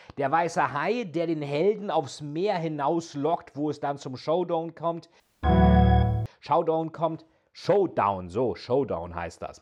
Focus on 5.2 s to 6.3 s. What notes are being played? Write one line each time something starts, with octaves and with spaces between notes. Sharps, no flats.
D2 A2 E3 F#3 F#5 G#6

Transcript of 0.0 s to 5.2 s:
Der weiße Hai, der den Helden aufs Meer hinauslockt, wo es dann zum Showdown kommt.